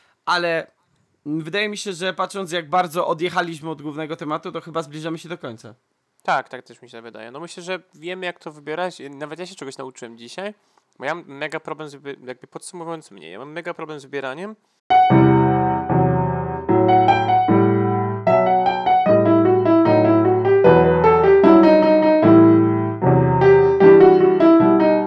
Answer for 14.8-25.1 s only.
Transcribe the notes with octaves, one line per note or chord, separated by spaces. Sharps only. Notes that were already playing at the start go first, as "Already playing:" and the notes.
F#5
E2 C3 E3 G3
E2 C3 F#3
A2 F#3
F#5
G5
F#5
A2 G3
B2 F#3 E5
F#5
G5
F#5
A2 G3 D#5
E4
F#4
E4
A2 F#3 D#4
E4
F#4
G4
E2 B2 F#3 B4
B4
A4
G4
G2 F#3 E4
D#4
D#4
D#4
A2 E3 G3 E4
E2 C3 F#3
G4
G2 E3 G3 G4
F#4
F#4
E4
B2 G3 E4
D#4